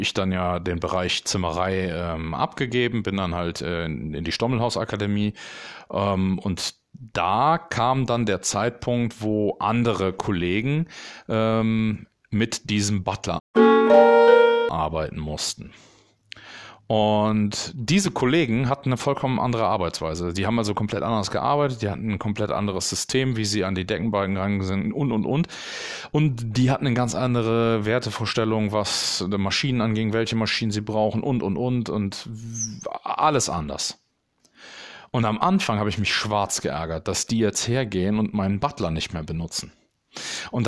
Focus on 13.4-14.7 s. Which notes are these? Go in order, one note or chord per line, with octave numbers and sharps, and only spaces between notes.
A#3 C#4 F#4 A4
A#4 D5 G5
B4